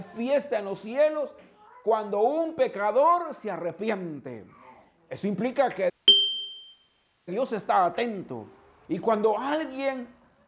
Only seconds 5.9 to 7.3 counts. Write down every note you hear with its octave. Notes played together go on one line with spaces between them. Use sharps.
G7